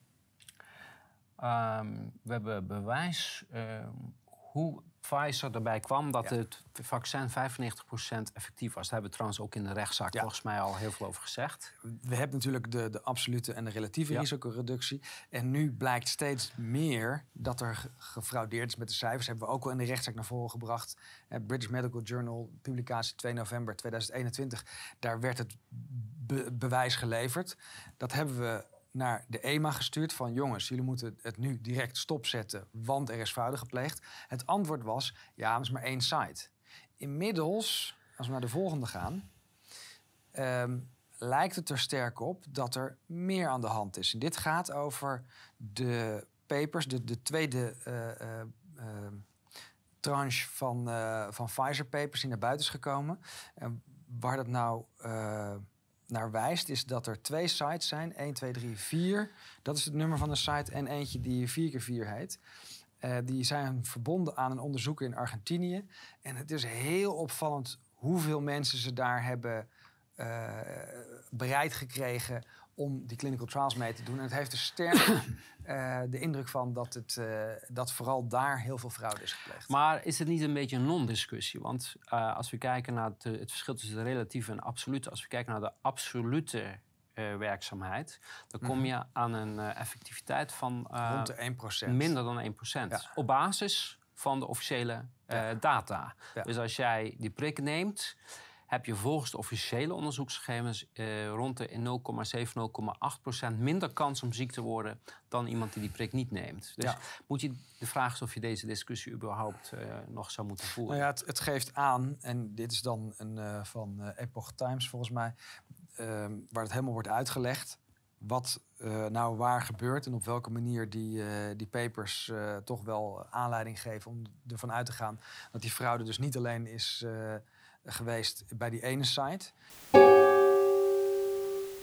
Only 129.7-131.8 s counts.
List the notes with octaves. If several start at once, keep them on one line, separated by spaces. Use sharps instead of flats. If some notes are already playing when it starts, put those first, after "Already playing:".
G4 C#5 F#5 G#5